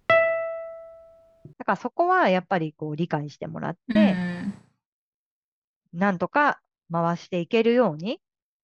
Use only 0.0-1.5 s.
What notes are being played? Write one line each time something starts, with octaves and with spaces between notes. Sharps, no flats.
E5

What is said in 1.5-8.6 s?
だからそこはやっぱりこう理解してもらって、なんとか回していけるようにし